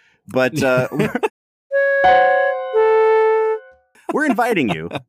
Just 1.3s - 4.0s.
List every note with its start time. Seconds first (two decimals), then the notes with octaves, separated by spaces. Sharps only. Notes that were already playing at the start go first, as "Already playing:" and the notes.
1.72 C#5
2.04 C5 F#5
2.73 A4